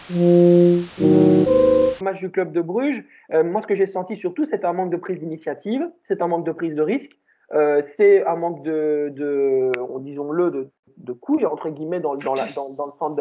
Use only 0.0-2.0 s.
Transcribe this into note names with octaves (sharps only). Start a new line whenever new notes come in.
F3
A2 D#3 F#3
G#1 D#2 B4 C5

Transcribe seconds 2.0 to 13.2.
match du club de Bruges, moi ce que j'ai senti surtout, c'est un manque de prise d'initiative, c'est un manque de prise de risque, c'est un manque de, de disons-le, de, de couilles, entre guillemets, dans, dans, la, dans, le centre de